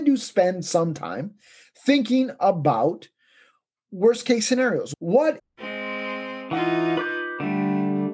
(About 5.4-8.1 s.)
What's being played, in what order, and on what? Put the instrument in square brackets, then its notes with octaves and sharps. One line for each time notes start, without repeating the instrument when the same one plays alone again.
[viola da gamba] G#3 C4
[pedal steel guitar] E3 F#5 [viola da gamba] D#4 F4
[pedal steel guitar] B4 D6 G6
[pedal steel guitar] D3 G3 [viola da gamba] A3